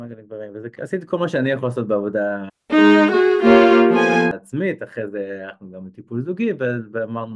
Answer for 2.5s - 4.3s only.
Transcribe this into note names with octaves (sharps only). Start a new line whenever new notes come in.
G#3 D#4
F#4 G#4
A#3 F4 G4 C#5
F3 B3 A4 G#5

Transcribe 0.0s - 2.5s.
מעגל גברים, ועשיתי כל מה שאני יכול לעשות בעבודה